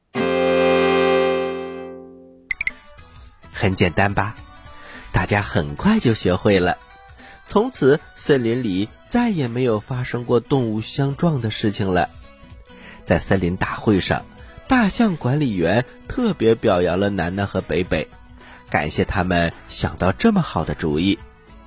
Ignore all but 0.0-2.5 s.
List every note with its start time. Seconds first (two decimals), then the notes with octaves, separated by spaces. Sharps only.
0.15 F2 G4 C5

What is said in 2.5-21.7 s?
很简单吧？大家很快就学会了。从此，森林里再也没有发生过动物相撞的事情了。在森林大会上，大象管理员特别表扬了楠楠和北北。感谢他们想到这么好的主意。